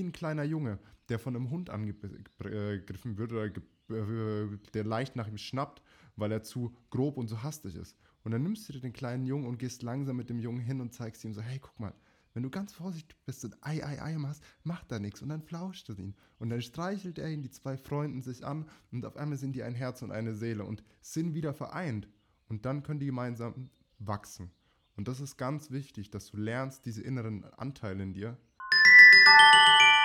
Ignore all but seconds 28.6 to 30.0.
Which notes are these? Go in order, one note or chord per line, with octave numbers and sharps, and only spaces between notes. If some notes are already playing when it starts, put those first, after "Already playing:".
Already playing: C6 F#6
A6
B6
A6
A6
A5 D6 F#6 A6
G7
F#7
F#7
D7